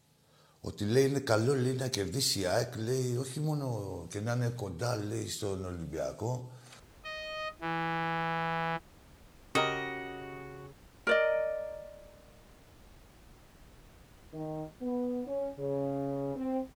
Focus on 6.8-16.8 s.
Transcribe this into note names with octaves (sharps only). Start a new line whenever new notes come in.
D#5
E3
C#3 F#4 G4 A#4 D#5
A#4 D5 D#5
D#3
B3
C#4
C#3
C4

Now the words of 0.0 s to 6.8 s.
ότι λέει είναι καλό λέει, να κερδίσει η ΑΕΚ, λέει, όχι μόνο και να είναι κοντά, λέει, στον Ολυμπιακό,